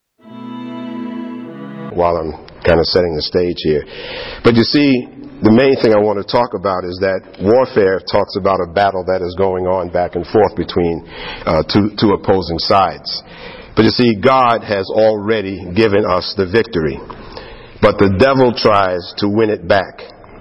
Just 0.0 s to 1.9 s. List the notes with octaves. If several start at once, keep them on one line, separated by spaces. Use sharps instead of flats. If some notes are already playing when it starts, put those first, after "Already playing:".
B2 A3 E4
C#3 E3 G#3